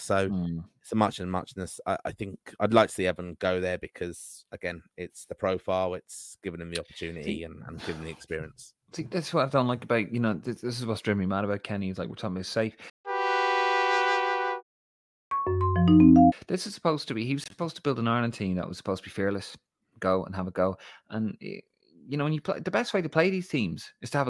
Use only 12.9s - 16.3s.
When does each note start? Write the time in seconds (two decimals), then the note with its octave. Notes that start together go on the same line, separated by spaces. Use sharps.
13.08 F#4 G4 B4
15.31 C#6
15.47 F#2
15.61 C6
15.76 F3
15.88 D#4
16.00 C4
16.16 F5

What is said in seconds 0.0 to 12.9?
So mm. it's a much and muchness. I, I, think I'd like to see Evan go there because again, it's the profile, it's giving him the opportunity and, and giving the experience. See, that's what I don't like about you know this, this is what's driving me mad about Kenny. Is like we're talking about safe.